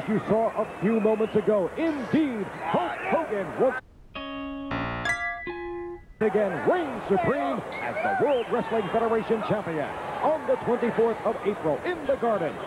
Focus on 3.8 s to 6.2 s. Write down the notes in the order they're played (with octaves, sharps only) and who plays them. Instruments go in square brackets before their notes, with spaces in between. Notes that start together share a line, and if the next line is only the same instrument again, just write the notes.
[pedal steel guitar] C#4 C#5 D#5
[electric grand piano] A#1
[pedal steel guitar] F5 D6 F6 [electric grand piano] G#6 B6
[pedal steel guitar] F4 G#5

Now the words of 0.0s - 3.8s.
as you saw a few moments ago, indeed, Hulk Hogan once